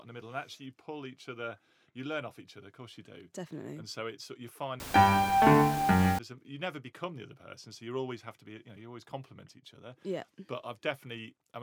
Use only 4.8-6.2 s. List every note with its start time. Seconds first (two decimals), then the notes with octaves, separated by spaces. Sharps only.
4.94 G2 G5
5.42 D3 A3
5.89 F#2